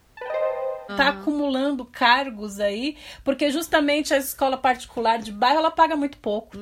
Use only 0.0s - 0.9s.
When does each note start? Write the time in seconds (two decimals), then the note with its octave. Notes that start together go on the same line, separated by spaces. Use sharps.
0.17 A5
0.21 B4
0.26 G5
0.30 D#5
0.34 C5